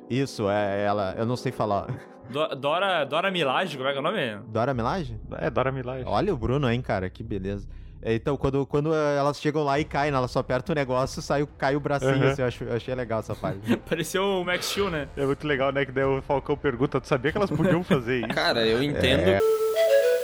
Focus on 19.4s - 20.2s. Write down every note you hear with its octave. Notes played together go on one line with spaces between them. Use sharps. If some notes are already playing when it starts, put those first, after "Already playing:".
Already playing: A4
E5
C#5
B4